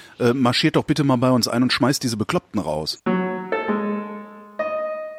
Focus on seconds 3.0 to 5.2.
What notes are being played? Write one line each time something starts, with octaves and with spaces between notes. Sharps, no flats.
F#3
A4
G#3
D#5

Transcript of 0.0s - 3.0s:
Äh, marschiert doch bitte mal bei uns ein und schmeißt diese Bekloppten raus.